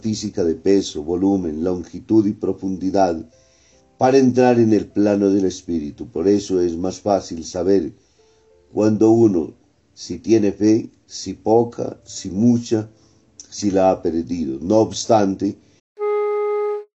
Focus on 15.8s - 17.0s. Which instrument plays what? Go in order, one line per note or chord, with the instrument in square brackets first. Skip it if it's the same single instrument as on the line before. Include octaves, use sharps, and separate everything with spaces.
[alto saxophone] G#4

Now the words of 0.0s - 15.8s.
física de peso, volumen, longitud y profundidad para entrar en el plano del espíritu. Por eso es más fácil saber cuando uno si tiene fe, si poca, si mucha, si la ha perdido. No obstante,